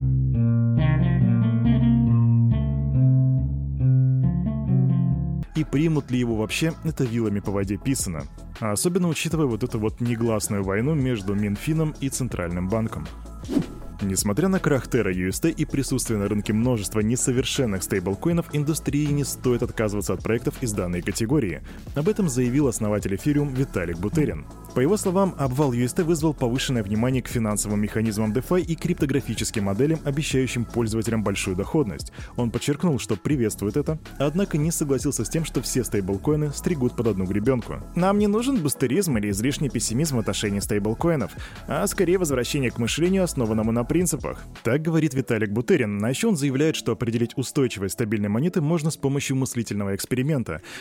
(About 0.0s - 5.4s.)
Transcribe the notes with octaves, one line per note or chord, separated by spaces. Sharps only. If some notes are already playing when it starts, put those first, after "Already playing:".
Already playing: C2
A#2
C2 D#3
F3
A#2 F#3
A3
C2 A#3
A3
A#3
A#2
C#2 A3
C3
C#2
C3
C#2 F3
A3
C3 F#3
F3
C#2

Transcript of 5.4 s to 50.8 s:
И примут ли его вообще, это вилами по воде писано. А особенно учитывая вот эту вот негласную войну между Минфином и Центральным банком. Несмотря на крах Terra UST и присутствие на рынке множества несовершенных стейблкоинов, индустрии не стоит отказываться от проектов из данной категории. Об этом заявил основатель Ethereum Виталик Бутерин. По его словам, обвал UST вызвал повышенное внимание к финансовым механизмам DeFi и криптографическим моделям, обещающим пользователям большую доходность. Он подчеркнул, что приветствует это, однако не согласился с тем, что все стейблкоины стригут под одну гребенку. Нам не нужен бустеризм или излишний пессимизм в отношении стейблкоинов, а скорее возвращение к мышлению, основанному на принципах. Так говорит Виталик Бутерин. А еще он заявляет, что определить устойчивость стабильной монеты можно с помощью мыслительного эксперимента.